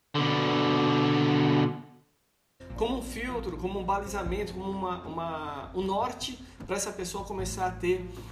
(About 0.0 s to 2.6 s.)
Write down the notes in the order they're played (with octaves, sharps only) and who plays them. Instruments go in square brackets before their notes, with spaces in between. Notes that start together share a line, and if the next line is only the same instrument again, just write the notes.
[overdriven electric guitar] B2 D3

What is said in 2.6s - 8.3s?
como um filtro, como um balizamento, como uma, uma um norte para essa pessoa começar a ter